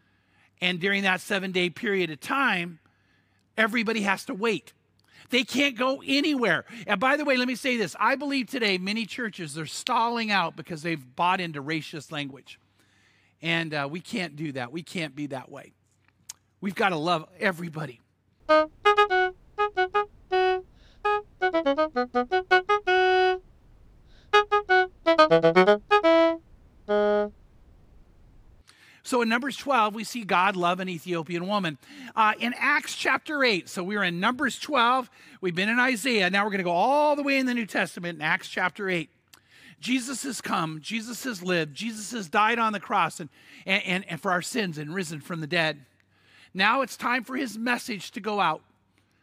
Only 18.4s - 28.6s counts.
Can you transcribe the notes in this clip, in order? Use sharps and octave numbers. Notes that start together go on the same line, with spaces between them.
D#4
G#4
G#4
F#4
G#4
F#4
G#4
F#4
G#4
F#4
E4
C#4
D#4
B3
B3
F#4
F#4
G#4
F#4
G#4
G#4
F#4
E4
D#4
E3
E3
F#3
G#3
G#4
E4
G#3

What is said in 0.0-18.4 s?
And during that seven day period of time, everybody has to wait. They can't go anywhere. And by the way, let me say this. I believe today many churches are stalling out because they've bought into racist language. And uh, we can't do that. We can't be that way. We've got to love everybody.